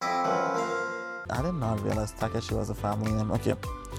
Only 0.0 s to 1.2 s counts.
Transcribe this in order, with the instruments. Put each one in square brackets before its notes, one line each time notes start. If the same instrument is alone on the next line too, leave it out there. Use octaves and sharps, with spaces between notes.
[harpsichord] F2 E4 D#5 D6
F#2 E3 F3
F3 A#3 F5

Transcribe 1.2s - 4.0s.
I did not realize Takeshi was a family name. Okay.